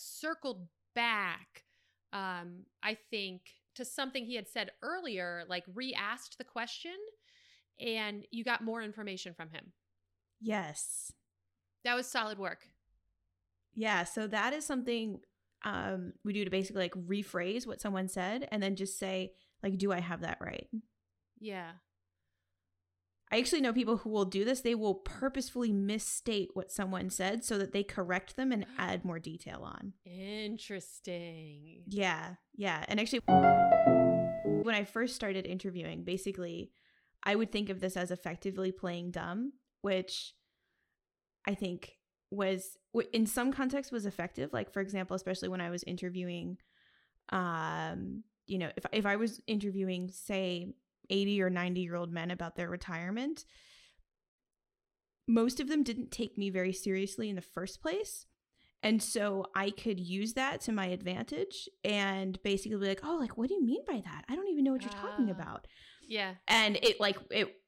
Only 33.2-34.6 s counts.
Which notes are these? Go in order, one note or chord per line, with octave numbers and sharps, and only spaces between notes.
F#2 C#3 F#3 F#5
F5
F5
E5
C3 F3 A3 E5
D#3 G#3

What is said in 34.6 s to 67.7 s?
when I first started interviewing, basically I would think of this as effectively playing dumb, which I think was in some context was effective like for example especially when i was interviewing um you know if if i was interviewing say 80 or 90 year old men about their retirement. Most of them didn't take me very seriously in the first place. And so i could use that to my advantage and basically be like oh like what do you mean by that? I don't even know what you're uh, talking ah. about. Yeah. And it like it